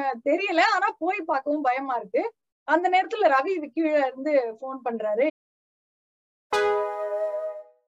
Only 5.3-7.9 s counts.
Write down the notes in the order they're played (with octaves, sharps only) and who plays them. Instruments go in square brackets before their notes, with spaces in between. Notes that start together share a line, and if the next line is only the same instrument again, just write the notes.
[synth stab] G#4 B4 [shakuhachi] D#5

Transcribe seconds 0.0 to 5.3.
தெரியல. ஆனா போய் பார்க்கவும் பயமா இருக்கு. அந்த நேரத்துல ரவி கீழே இருந்து போன் பண்றாரு.